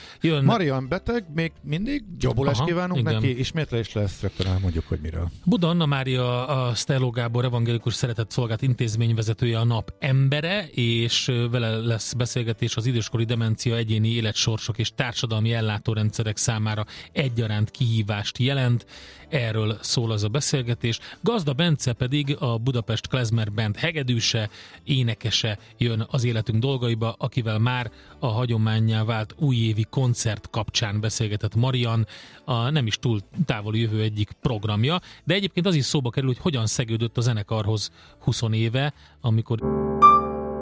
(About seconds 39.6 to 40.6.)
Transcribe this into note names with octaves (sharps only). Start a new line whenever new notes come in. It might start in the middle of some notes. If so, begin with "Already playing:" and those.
Already playing: D2 C3 G3
D6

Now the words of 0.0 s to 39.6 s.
Jön... Marian beteg, még mindig jobbulást kívánunk Igen. neki, ismétlés lesz, rögtön elmondjuk, hogy miről. Buda Anna Mária, a Stelló Gábor evangélikus szeretett szolgált intézményvezetője a nap embere, és vele lesz beszélgetés az időskori demencia egyéni életsorsok és társadalmi ellátórendszerek számára egyaránt kihívást jelent. Erről szól az a beszélgetés. Gazda Bence pedig a Budapest Klezmer Band hegedűse, énekese jön az életünk dolgaiba, akivel már a hagyományá vált újévi koncert kapcsán beszélgetett Marian, a nem is túl távoli jövő egyik programja, de egyébként az is szóba kerül, hogy hogyan szegődött a zenekarhoz 20 éve, amikor